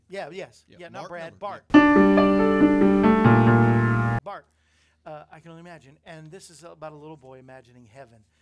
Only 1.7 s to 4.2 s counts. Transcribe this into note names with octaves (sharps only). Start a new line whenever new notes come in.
D4
G3
D5
A4
D4
G3
A3
A#2
A#2